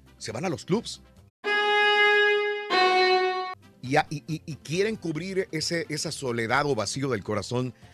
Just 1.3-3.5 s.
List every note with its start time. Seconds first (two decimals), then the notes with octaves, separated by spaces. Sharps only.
1.45 G#4
2.70 F#4